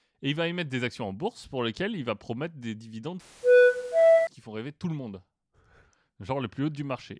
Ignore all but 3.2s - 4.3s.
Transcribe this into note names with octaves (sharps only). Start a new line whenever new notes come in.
B4
E5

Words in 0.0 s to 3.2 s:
Et il va émettre des actions en bourse pour lesquelles il va promettre des dividendes